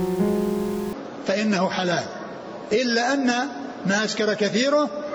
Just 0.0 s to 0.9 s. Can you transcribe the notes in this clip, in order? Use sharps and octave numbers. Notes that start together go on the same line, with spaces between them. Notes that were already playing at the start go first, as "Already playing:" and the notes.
Already playing: F3 F#3
G#3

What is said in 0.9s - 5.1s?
فإنه حلال. إلا أن ما أسكر كثيره